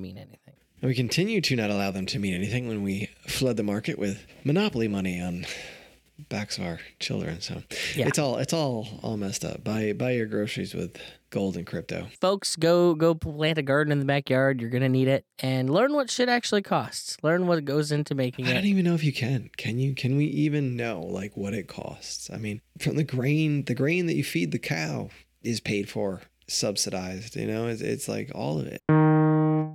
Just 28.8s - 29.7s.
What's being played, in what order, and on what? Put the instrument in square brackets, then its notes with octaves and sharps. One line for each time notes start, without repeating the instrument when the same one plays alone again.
[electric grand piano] D#3